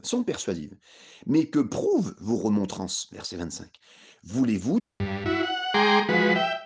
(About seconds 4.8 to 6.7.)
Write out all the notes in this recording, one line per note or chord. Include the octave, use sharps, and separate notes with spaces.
G2
E4 F#4
F#5
G#3 G#4 G5 A#5 C6 D6
F3 G#3 F#4 B4
E5 G5